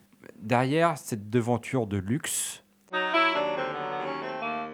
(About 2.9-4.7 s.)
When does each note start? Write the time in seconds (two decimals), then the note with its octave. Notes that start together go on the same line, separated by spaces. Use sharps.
2.92 F#3 D#4
3.13 F#3 E4
3.34 D#2 D4
3.56 D3 C4
3.72 B3
3.77 F#3
3.89 B3
3.98 D#2
4.04 C#4
4.20 A3 C4
4.42 D#2 A#3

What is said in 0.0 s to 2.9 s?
Derrière cette devanture de luxe,